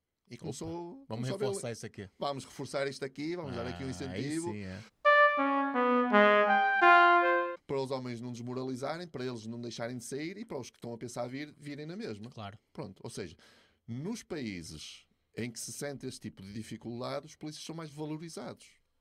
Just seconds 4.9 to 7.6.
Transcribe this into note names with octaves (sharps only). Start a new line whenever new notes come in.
D5
C#4
B3
G#3
G5
F4
C5